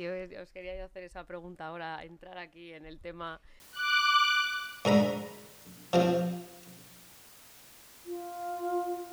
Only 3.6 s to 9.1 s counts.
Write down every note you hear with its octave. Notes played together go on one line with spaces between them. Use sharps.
D6 F#6
G#2 D3 A#5 B5
F3 C4 F4
F4